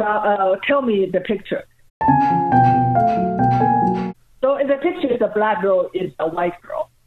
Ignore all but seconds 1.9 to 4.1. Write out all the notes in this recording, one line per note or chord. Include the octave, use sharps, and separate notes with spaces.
A5
C#3 G#5
F3
B2 G5
B2
A3 F5
F#3
B2 G5
A#3 G#5
F#3